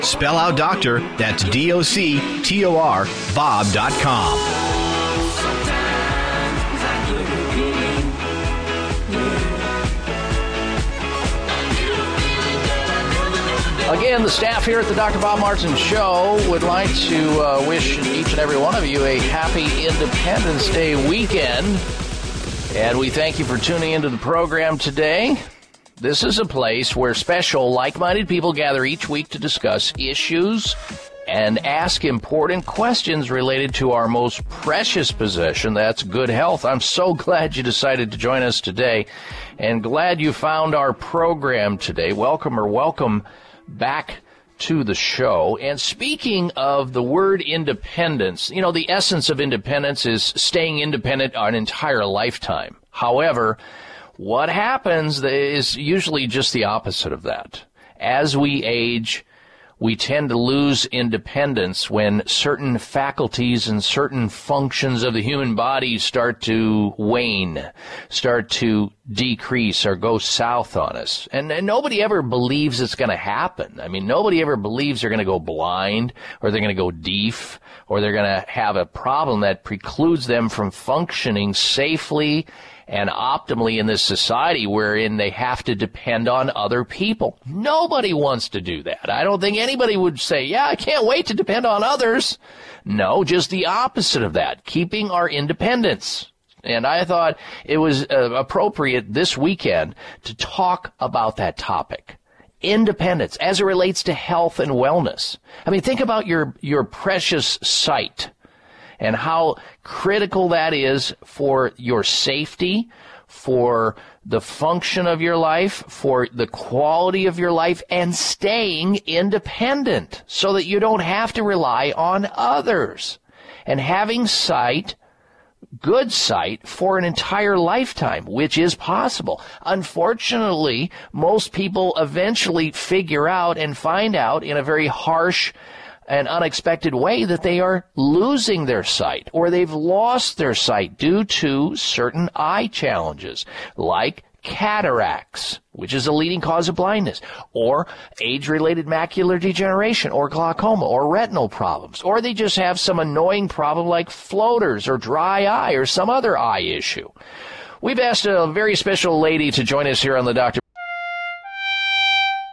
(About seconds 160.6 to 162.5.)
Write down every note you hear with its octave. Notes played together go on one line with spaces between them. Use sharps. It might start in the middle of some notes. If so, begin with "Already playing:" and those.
F5
G5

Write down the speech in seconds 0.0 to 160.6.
Spell out doctor, that's D O C T O R, Bob.com. Again, the staff here at the Dr. Bob Martin Show would like to uh, wish each and every one of you a happy Independence Day weekend. And we thank you for tuning into the program today. This is a place where special, like minded people gather each week to discuss issues and ask important questions related to our most precious possession that's good health. I'm so glad you decided to join us today and glad you found our program today. Welcome or welcome back to the show. And speaking of the word independence, you know, the essence of independence is staying independent an entire lifetime. However, what happens is usually just the opposite of that. As we age, we tend to lose independence when certain faculties and certain functions of the human body start to wane, start to decrease or go south on us. And, and nobody ever believes it's going to happen. I mean, nobody ever believes they're going to go blind or they're going to go deaf or they're going to have a problem that precludes them from functioning safely and optimally in this society wherein they have to depend on other people. Nobody wants to do that. I don't think anybody would say, yeah, I can't wait to depend on others. No, just the opposite of that, keeping our independence. And I thought it was uh, appropriate this weekend to talk about that topic. Independence as it relates to health and wellness. I mean, think about your, your precious sight and how critical that is for your safety, for the function of your life, for the quality of your life, and staying independent so that you don't have to rely on others. And having sight good sight for an entire lifetime, which is possible. Unfortunately, most people eventually figure out and find out in a very harsh and unexpected way that they are losing their sight or they've lost their sight due to certain eye challenges like cataracts, which is a leading cause of blindness, or age-related macular degeneration, or glaucoma, or retinal problems, or they just have some annoying problem like floaters, or dry eye, or some other eye issue. We've asked a very special lady to join us here on the Dr.